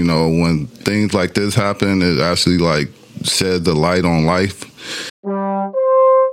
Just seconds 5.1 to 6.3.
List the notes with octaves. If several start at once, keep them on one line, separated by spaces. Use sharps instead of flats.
G3
C5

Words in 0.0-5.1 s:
know, when things like this happen, it actually like shed the light on life